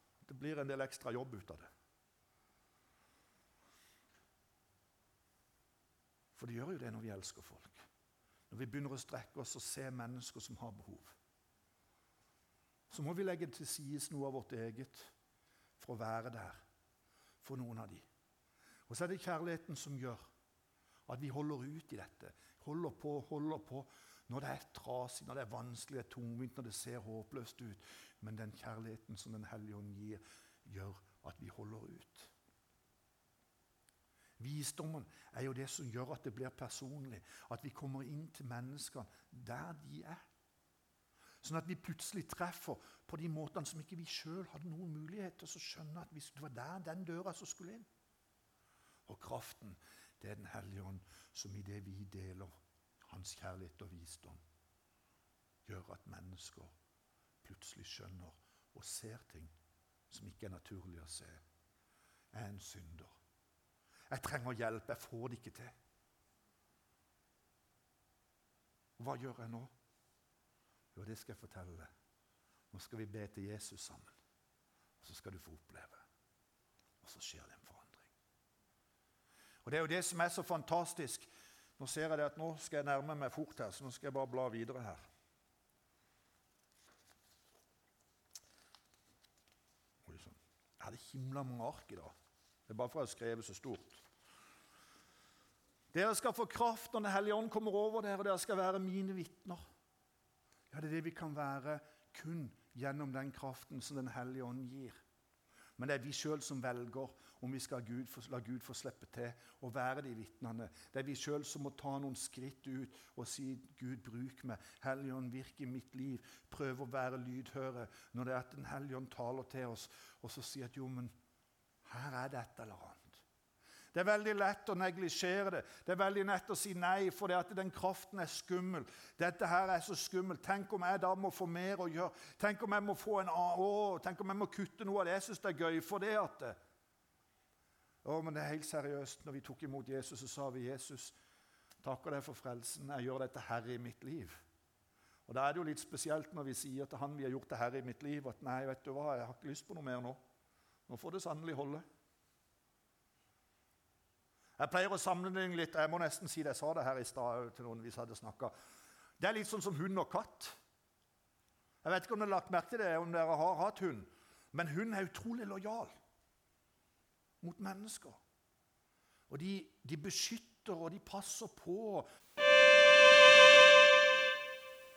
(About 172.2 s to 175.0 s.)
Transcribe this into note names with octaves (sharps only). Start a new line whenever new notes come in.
C5 D5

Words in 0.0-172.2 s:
Det blir en del ekstra jobb ut av det. For det gjør jo det når vi elsker folk. Når vi begynner å strekke oss og se mennesker som har behov. Så må vi legge til side noe av vårt eget for å være der for noen av de. Og så er det kjærligheten som gjør at vi holder ut i dette. Holder på, holder på. Når det er trasig, når det er vanskelig, det er tungvint, når det ser håpløst ut. Men den kjærligheten som Den hellige ånd gir, gjør at vi holder ut. Visdommen er jo det som gjør at det blir personlig. At vi kommer inn til menneskene der de er. Sånn at vi plutselig treffer på de måtene som ikke vi sjøl hadde noen mulighet til å skjønne at det var der den døra som skulle inn. Og kraften, det er Den hellige ånd, som i det vi deler hans kjærlighet og visdom, gjør at mennesker plutselig skjønner og ser ting som ikke er naturlig å se. Jeg er en synder. Jeg trenger hjelp. Jeg får det ikke til. Hva gjør jeg nå? Jo, det skal jeg fortelle deg. Nå skal vi be til Jesus sammen. Og så skal du få oppleve. Og så skjer det en forandring. Og Det er jo det som er så fantastisk. Nå ser jeg det at nå skal jeg nærme meg fort her, så nå skal jeg bare bla videre her. Sann. Jeg hadde himla mange ark i dag. Det er bare for å har skrevet så stort. Dere skal få kraft når Den hellige ånd kommer over dere, og dere skal være mine vitner. Ja, det er det vi kan være kun gjennom den kraften som Den hellige ånd gir. Men det er vi sjøl som velger om vi skal Gud la Gud få slippe til og være de vitnene. Det er vi sjøl som må ta noen skritt ut og si 'Gud, bruk meg'. Helligånd, virk i mitt liv. Prøv å være lydhøre når det er at Den hellige ånd taler til oss, og så si at 'jo, men her er det et eller annet'. Det er veldig lett å neglisjere det. Det er veldig lett å si nei, for det at den kraften er skummel. Dette her er så skummelt. Tenk om jeg da må få mer å gjøre. Tenk om jeg må få en å, tenk om jeg må kutte noe av det. Jeg syns er gøy for det at Å, men det er helt seriøst. Når vi tok imot Jesus, så sa vi Jesus, takker deg for frelsen. Jeg gjør dette herre i mitt liv. Og Da er det jo litt spesielt når vi sier til han vi har gjort det herre i mitt liv, at nei, vet du hva, jeg har ikke lyst på noe mer nå. Nå får det sannelig holde. Jeg pleier å sammenligne litt Jeg må nesten si det, jeg sa det her i stad til noen hvis jeg hadde snakket. Det er litt sånn som hund og katt. Jeg vet ikke om dere har lagt merke til det, om dere har hatt hund. Men hund er utrolig lojal mot mennesker. Og de, de, beskytter og de passer på.